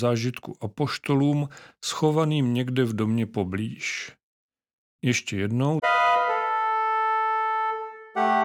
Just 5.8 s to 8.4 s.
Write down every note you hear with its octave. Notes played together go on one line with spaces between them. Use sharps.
B4 D#5 F5 B5
A4
A3 G4 F#5